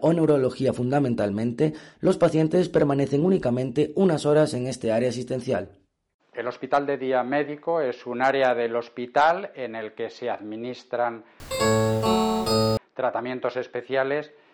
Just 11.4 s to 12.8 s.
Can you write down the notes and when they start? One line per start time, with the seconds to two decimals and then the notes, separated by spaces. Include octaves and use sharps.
11.51 C5
11.60 A2 C#5
12.03 F#3 A3
12.47 A2 D#5